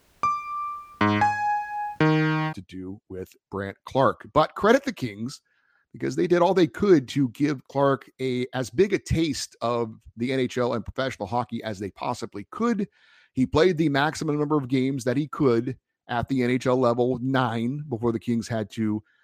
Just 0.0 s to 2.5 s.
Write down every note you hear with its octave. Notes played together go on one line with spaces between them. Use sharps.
D6
G#2
G#5
D#3